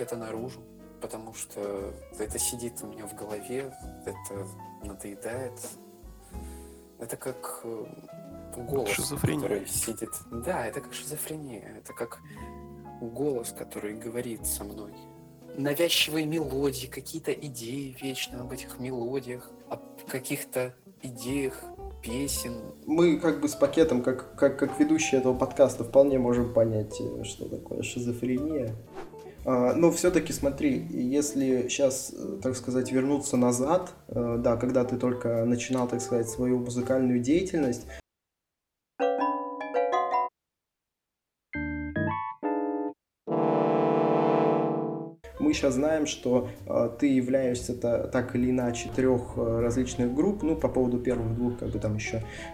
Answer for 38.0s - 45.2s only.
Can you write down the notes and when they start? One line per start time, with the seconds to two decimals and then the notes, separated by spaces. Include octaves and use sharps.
39.00 C#4 B4 C#5 F5 D6
39.18 C#4 D4 D#5 B5
39.61 D#5 G#5
39.74 B4 C#5 F5 G#5
39.92 F#4 D#5 F5 F#5 C6 D#6
40.11 E5 F#5 B5
41.53 D#2 D4 G6 C7
41.96 G2 D#3 A3 E4 D#5 G#6
42.07 A5 B5 C#6
42.43 D4 D#4 G#4 B4 F5 A5
43.28 D3 E3 G3 A3 A#3